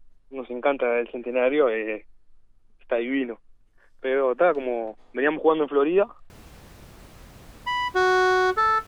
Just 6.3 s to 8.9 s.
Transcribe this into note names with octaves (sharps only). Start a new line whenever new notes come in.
B5
F#4
A4